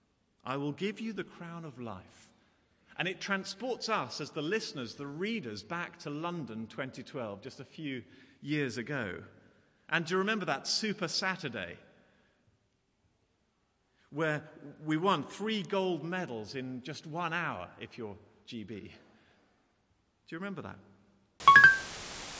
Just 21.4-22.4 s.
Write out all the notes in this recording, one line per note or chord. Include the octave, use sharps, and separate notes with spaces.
C#6
G#6
G6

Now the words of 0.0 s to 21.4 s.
I will give you the crown of life. And it transports us as the listeners, the readers, back to London 2012, just a few years ago. And do you remember that Super Saturday where we won three gold medals in just one hour, if you're GB? Do you remember that?